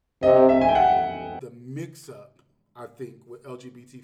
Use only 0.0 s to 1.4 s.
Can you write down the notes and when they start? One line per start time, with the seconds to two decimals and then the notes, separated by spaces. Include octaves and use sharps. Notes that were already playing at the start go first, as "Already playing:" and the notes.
0.22 C3 D#5
0.49 E5
0.61 G#5
0.69 G5
0.75 F#5